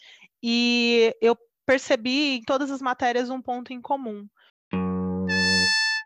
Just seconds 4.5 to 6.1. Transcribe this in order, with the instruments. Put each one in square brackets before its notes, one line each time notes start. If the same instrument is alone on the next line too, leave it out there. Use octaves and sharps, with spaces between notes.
[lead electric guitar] F#2
[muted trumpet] A5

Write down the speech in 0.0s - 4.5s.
e eu percebi em todas as matérias um ponto em comum,